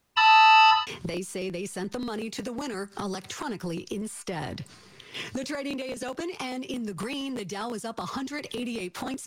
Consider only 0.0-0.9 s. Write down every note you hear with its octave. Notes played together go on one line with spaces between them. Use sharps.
A5 B5 D#6 E6 A6